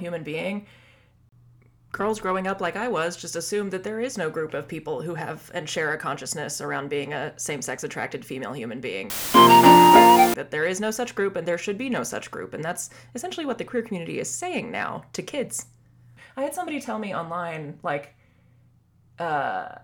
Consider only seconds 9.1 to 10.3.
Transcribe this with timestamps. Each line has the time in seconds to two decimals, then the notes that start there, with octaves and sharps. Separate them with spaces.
9.34 C3 F3 A#3 C6
9.48 A#5
9.63 F2 F3 D4 A#5
9.93 F3 A#3 F4
10.17 G5